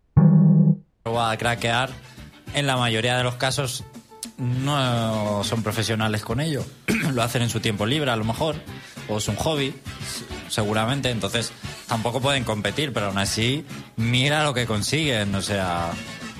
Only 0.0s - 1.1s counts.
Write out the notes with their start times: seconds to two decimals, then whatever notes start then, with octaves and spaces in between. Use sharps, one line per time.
0.17 D#3 E3 F#3 G3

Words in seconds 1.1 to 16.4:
o a craquear, en la mayoría de los casos no son profesionales con ello. Lo hacen en su tiempo libre, a lo mejor, o es un hobby, seguramente. Entonces, tampoco pueden competir, pero aún así, mira lo que consiguen. O sea,